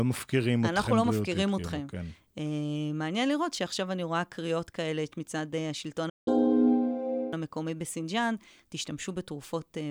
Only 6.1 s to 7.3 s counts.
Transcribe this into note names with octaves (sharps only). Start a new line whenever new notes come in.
B3 D#4 G#4 C5 F5 G5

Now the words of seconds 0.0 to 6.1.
מפקירים אתכם אנחנו לא מפקירים כאילו, אתכם. כן. אה, מעניין לראות שעכשיו אני רואה קריאות כאלה מצד אה, השלטון